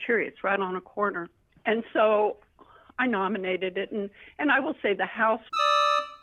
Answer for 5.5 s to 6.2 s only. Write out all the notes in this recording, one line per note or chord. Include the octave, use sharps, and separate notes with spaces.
D5 D#6 E6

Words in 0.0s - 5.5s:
cheery. It's right on a corner, and so I nominated it, and and I will say the house